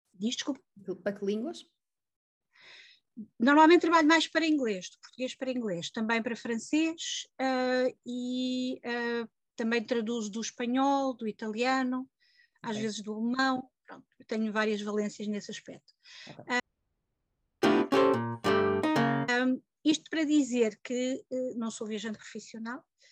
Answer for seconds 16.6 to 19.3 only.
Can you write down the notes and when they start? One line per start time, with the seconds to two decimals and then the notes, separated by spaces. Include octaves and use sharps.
17.63 A3 B3 D4 E4 F4 G4
17.92 C#4 G4 A4 C5
18.13 A#2
18.44 G2 G3 A3
18.83 D#4
18.96 C#3 A#3